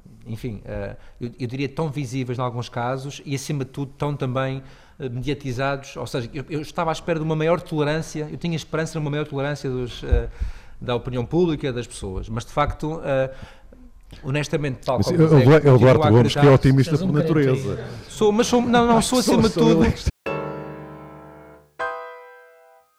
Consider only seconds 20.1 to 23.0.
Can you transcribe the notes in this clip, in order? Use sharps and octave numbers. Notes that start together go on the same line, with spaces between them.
D2 D#3 G3 A4 C#5 E7
B4 E5 G5 C6 D#6 G6